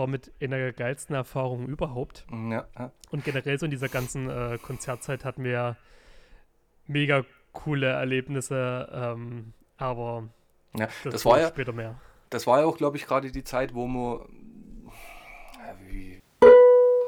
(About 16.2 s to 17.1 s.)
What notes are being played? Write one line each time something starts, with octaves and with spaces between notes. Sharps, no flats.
B4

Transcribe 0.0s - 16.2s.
war mit einer der geilsten Erfahrungen überhaupt. Ja, ja. Und generell so in dieser ganzen äh, Konzertzeit hatten wir mega coole Erlebnisse, ähm, aber ja, das, das war ja später mehr. Das war ja auch, glaube ich, gerade die Zeit, wo man wie,